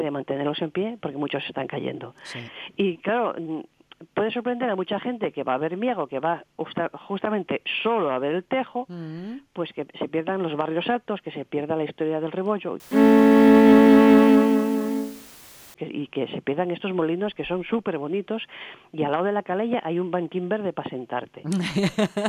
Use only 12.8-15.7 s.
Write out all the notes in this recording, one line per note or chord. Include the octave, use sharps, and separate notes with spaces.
A3 C#4